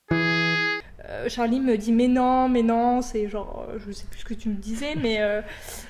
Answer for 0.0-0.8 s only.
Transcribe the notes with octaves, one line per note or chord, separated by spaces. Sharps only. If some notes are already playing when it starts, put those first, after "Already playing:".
E3 G#4